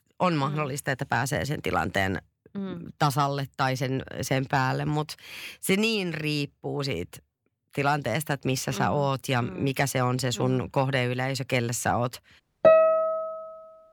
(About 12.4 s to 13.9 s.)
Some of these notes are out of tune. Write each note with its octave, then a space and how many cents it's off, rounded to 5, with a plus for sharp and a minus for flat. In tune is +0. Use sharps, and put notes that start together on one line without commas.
E5 -45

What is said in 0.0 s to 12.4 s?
on mahdollista, että pääsee sen tilanteen mm. tasalle tai sen, sen päälle, mutta se niin riippuu siitä tilanteesta, että missä sä oot ja mikä se on se sun kohdeyleisö, kelle sä oot